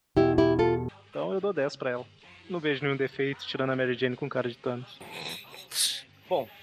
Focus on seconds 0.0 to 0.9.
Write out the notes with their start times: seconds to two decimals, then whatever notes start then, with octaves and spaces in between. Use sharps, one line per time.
0.17 E2 B2 E4 G4
0.38 E4 G4
0.59 F4 A4